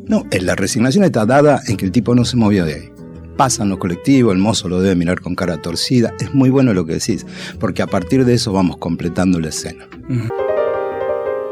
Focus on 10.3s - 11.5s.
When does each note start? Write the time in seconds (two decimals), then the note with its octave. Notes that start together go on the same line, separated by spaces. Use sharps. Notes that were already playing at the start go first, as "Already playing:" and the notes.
Already playing: G4 A#4
10.38 G#4 C5
10.48 D#5
10.57 A#4 D5
10.66 C5
10.73 G4 A#4
10.92 G4 A#4
11.00 C5
11.08 A#4 D5
11.26 G#4 C5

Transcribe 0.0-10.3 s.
No, la resignación está dada en que el tipo no se movió de ahí. Pasan los colectivos, el mozo lo debe mirar con cara torcida. Es muy bueno lo que decís, porque a partir de eso vamos completando la escena.